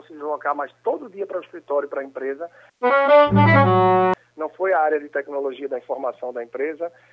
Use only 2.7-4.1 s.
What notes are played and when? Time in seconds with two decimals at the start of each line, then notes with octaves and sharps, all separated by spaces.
2.82 B3
2.90 C#4
3.08 D4
3.27 A1 A2 G3
3.36 D4
3.45 E4
3.54 C#4
3.64 F#3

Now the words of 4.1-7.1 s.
não foi a área de tecnologia da informação da empresa,